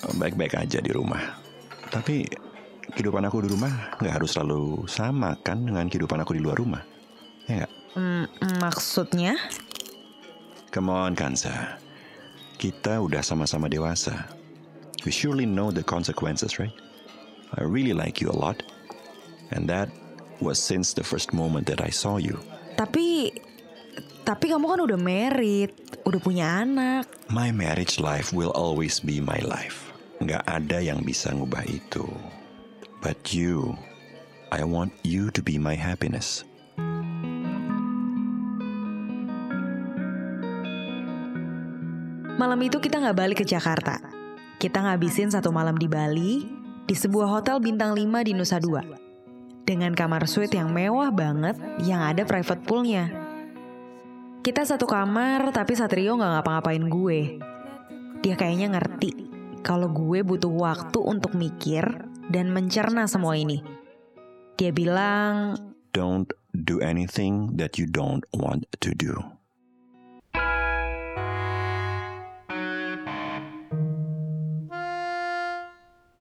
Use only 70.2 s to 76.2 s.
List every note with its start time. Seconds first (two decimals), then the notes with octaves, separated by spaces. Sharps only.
70.35 A#1 E4 B4 G#5 F6
71.17 G2 G#3 F#4
72.50 F#3 D#4
73.07 C#2 D3
73.71 D#3
74.71 F4